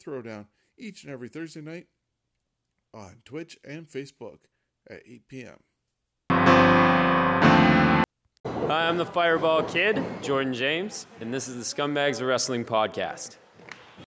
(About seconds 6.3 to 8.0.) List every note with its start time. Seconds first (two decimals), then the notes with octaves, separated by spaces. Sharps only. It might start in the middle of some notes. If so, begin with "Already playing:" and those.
Already playing: G1 G2 F3 C4
6.46 G1 G2 F3 C4
7.42 D#2 D3 F3 A3 C4